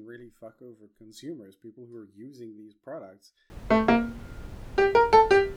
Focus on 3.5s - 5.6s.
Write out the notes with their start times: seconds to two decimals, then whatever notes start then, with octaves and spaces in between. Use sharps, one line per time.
3.70 A3
3.88 A#3
4.78 G4
4.95 A#4
5.13 A4
5.31 G4